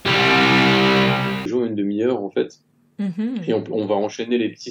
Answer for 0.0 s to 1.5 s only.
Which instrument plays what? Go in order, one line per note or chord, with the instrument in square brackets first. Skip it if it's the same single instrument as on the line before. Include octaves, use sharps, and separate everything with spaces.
[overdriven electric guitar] C2 G3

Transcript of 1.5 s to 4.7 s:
jouer une demi-heure en fait. Mm-hmm. Et on, on, va enchaîner les petits